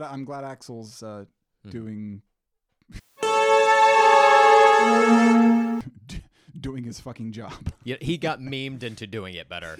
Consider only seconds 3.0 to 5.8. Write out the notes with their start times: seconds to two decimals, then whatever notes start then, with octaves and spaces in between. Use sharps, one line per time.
3.23 A4 C#5 A5
3.97 G#4
4.84 A#3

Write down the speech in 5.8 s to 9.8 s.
doing his fucking job. Yeah, he got memed into doing it better.